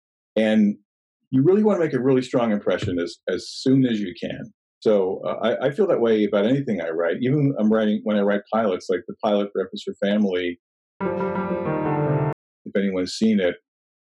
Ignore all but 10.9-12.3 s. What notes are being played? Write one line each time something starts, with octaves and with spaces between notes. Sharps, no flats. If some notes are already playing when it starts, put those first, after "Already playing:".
G3
F3
G3
G3
F3
D#3
D3
C3